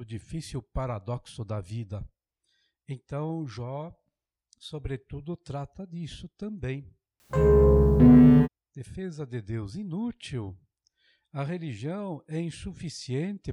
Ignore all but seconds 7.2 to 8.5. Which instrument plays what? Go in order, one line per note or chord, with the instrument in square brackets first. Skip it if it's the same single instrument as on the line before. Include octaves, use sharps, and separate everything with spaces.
[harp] G#1 D#3 A3 [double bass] C#2 [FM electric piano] C5
[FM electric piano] B2 [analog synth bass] D3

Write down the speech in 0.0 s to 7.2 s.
difícil paradoxo da vida. Então, Jó, sobretudo, trata disso também.